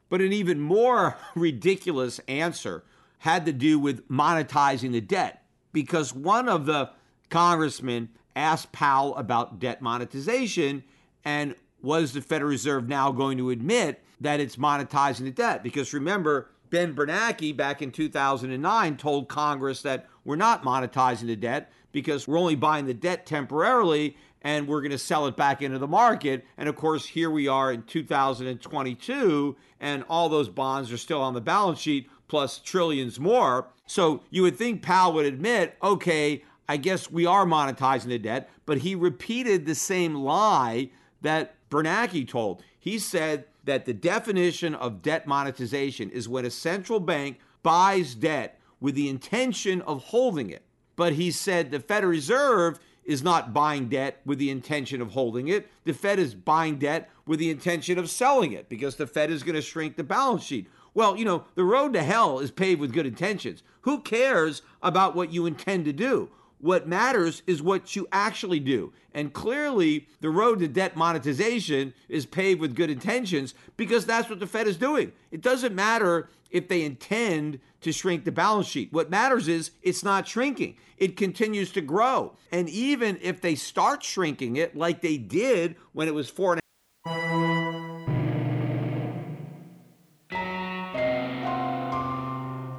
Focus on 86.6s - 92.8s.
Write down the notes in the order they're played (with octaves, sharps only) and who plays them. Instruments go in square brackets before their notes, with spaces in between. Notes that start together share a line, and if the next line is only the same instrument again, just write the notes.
[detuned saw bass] E3 [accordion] B5
[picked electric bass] B2 D3 D#3 F3
[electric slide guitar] F#3 [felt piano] A#5 B6
[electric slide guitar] C3 F#4 [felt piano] D#5 C7
[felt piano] F5 F#5 C6
C6 D6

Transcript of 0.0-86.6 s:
But an even more ridiculous answer had to do with monetizing the debt because one of the congressman asked Powell about debt monetization and was the Federal Reserve now going to admit that it's monetizing the debt? Because remember, Ben Bernanke back in 2009 told Congress that we're not monetizing the debt because we're only buying the debt temporarily and we're going to sell it back into the market. And of course, here we are in 2022, and all those bonds are still on the balance sheet, plus trillions more. So you would think Powell would admit, okay, I guess we are monetizing the debt, but he repeated the same lie that Bernanke told. He said that the definition of debt monetization is when a central bank buys debt with the intention of holding it. But he said the Federal Reserve is not buying debt with the intention of holding it. The Fed is buying debt with the intention of selling it because the Fed is going to shrink the balance sheet. Well, you know, the road to hell is paved with good intentions. Who cares about what you intend to do? What matters is what you actually do. And clearly, the road to debt monetization is paved with good intentions because that's what the Fed is doing. It doesn't matter if they intend to shrink the balance sheet. What matters is it's not shrinking, it continues to grow. And even if they start shrinking it, like they did when it was four and